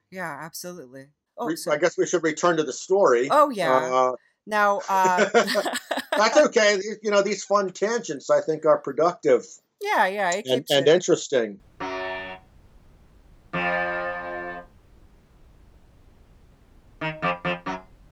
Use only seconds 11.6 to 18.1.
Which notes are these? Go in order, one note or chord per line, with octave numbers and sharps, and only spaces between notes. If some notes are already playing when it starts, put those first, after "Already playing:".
F#2 F#3
F2 F3
D#3
F2 F3
F2 F3
F#2 F#3